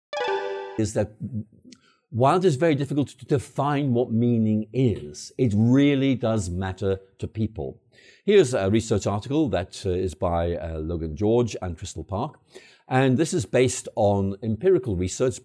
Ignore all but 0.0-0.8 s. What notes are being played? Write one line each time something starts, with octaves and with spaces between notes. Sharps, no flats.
G4 B4 D5 G#5 A5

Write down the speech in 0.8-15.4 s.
is that while it is very difficult to define what meaning is, it really does matter to people. Here's a research article that uh, is by uh, Login George and Crystal Park. And this is based on empirical research.